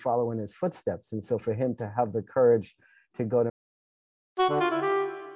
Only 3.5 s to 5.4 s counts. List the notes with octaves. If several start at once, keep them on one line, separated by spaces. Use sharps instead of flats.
F#4
D3
F4
E4
G4